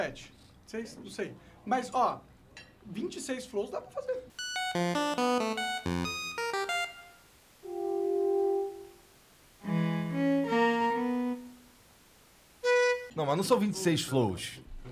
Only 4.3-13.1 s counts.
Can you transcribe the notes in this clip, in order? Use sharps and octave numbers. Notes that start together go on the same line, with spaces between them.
F#6
F#5
F3
D4
B3
A3
F#5
F2
D#6
A#4
G4
F5
F4 G4
E3 G#3
C#4
A#3 A#4
B3
B4